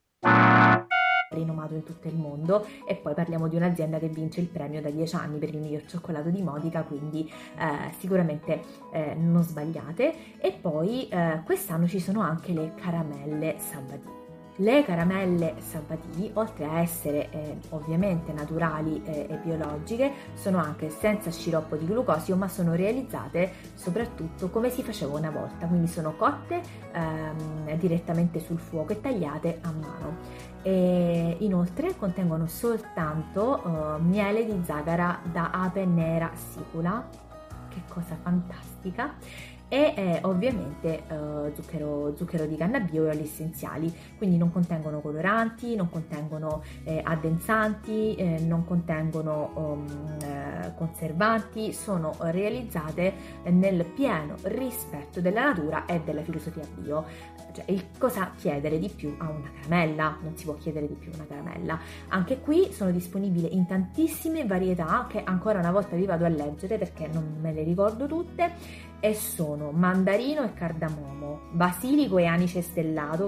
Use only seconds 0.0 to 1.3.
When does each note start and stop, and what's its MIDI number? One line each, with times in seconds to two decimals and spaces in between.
0.24 0.74 46
0.24 0.74 54
0.24 0.74 57
0.24 0.74 59
0.24 0.74 62
0.91 1.20 77
0.91 1.20 78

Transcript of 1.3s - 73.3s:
rinomato in tutto il mondo e poi parliamo di un'azienda che vince il premio da 10 anni per il miglior cioccolato di Modica, quindi eh, sicuramente eh, non sbagliate. E poi eh, quest'anno ci sono anche le caramelle Sabatini. Le caramelle Sabati, oltre a essere eh, ovviamente naturali eh, e biologiche, sono anche senza sciroppo di glucosio, ma sono realizzate soprattutto come si faceva una volta, quindi sono cotte ehm, direttamente sul fuoco e tagliate a mano. E inoltre contengono soltanto eh, miele di zagara da ape nera sicula, che cosa fantastica e eh, ovviamente eh, zucchero, zucchero, di canna bio e oli essenziali, quindi non contengono coloranti, non contengono eh, addensanti, eh, non contengono um, conservanti, sono realizzate nel pieno rispetto della natura e della filosofia bio. Cioè, cosa chiedere di più a una caramella? Non si può chiedere di più a una caramella. Anche qui sono disponibili in tantissime varietà che ancora una volta vi vado a leggere perché non me le ricordo tutte e sono mandarino e cardamomo, basilico e anice stellato